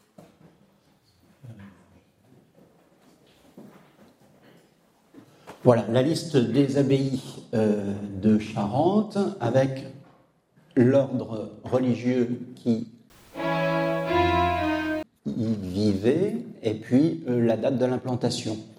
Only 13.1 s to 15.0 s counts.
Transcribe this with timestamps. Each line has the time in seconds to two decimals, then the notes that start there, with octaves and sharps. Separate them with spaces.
13.35 E3 C#4 E4
14.06 F2 E4 F4
14.59 D#4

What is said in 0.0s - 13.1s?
Voilà, la liste des abbayes euh, de Charente avec l'ordre religieux qui